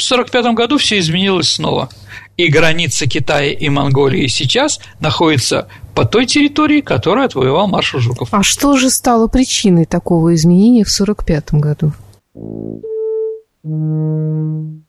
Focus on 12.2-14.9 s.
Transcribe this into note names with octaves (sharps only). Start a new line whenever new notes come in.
A1
A4
D#3